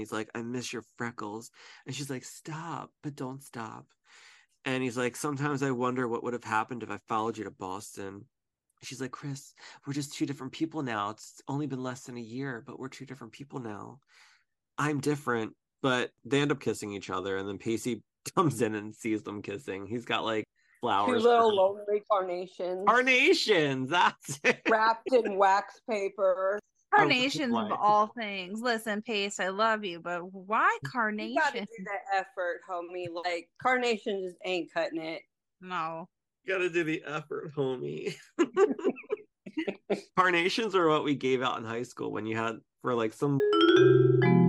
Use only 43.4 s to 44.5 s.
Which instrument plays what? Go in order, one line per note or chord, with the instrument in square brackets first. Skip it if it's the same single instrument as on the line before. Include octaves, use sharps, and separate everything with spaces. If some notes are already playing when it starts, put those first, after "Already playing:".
Already playing: [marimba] G#4
E4
F4
F#4
C3 G4
F3 G#3 B3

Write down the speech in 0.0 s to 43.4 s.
he's like, I miss your freckles. And she's like, Stop, but don't stop. And he's like, Sometimes I wonder what would have happened if I followed you to Boston. She's like, Chris, we're just two different people now. It's only been less than a year, but we're two different people now. I'm different, but they end up kissing each other. And then Pacey comes in and sees them kissing. He's got like Two flowers. little lonely carnations Carnations. That's it. wrapped in wax paper. Carnations of all things. Listen, Pace, I love you, but why carnations? You gotta do that effort, homie. Like carnation just ain't cutting it. No. Gotta do the effort, homie. Carnations are what we gave out in high school when you had for like some